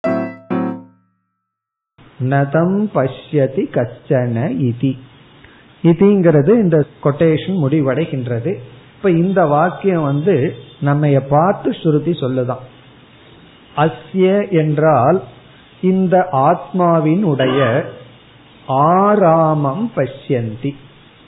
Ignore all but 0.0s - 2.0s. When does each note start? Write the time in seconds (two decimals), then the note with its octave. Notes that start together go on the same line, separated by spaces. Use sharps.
0.04 A2 F#3 C4 E5
0.50 A2 F#3 C4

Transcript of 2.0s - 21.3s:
நதம் பஷ்யதி கச்சன இதி. இதிங்கிறது இந்த கொட்டேஷன் முடிவடைகின்றது. இப்ப இந்த வாக்கியம் வந்து நம்ம பார்த்து ஸ்ருதி சொல்லுதான். அஸ்ய என்றால் இந்த ஆத்மாவின் உடைய ஆராமம் பஷ்யந்தி.